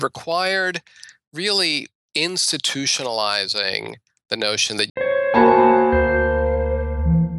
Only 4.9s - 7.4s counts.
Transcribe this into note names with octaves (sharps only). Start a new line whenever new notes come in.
C5 C#5
A#3 F#4 C5 G#5 A5 B5
D2 C5
E3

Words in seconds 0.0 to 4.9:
required really institutionalizing the notion that